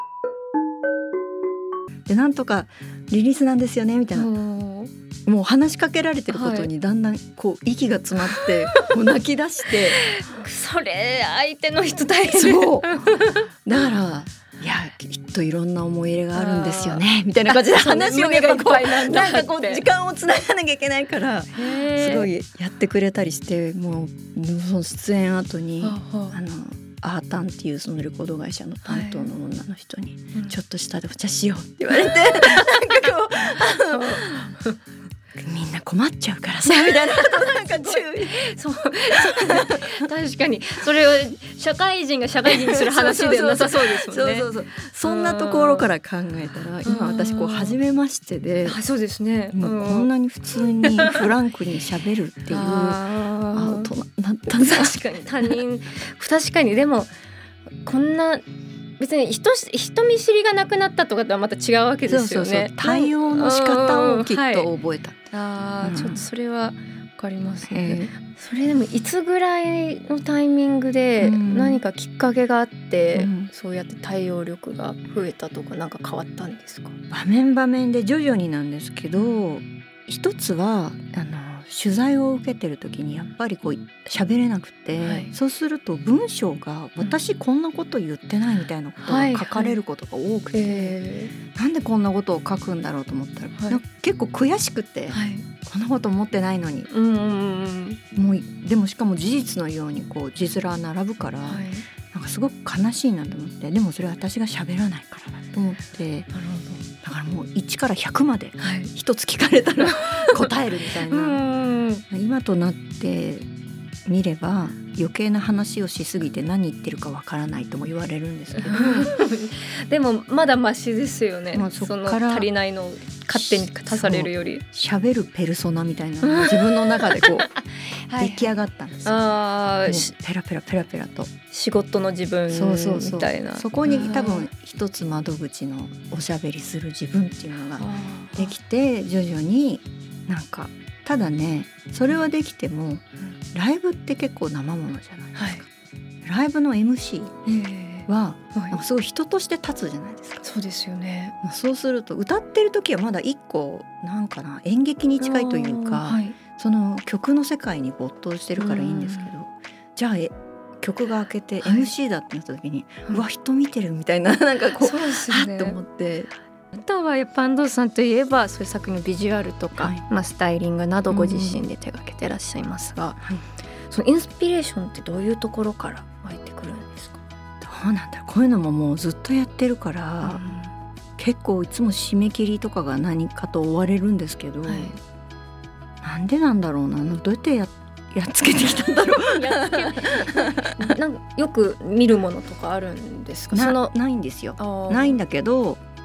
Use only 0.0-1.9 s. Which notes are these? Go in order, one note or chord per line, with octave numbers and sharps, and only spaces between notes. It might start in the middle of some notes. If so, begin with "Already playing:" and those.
Already playing: B5
B4
D#4
C#5
F#4
F#4
C#6